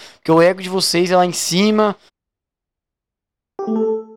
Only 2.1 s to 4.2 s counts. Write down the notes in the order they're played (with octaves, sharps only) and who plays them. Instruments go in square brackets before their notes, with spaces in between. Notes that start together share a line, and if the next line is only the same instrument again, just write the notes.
[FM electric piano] G4
A3
A4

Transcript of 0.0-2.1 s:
Porque o ego de vocês é lá em cima.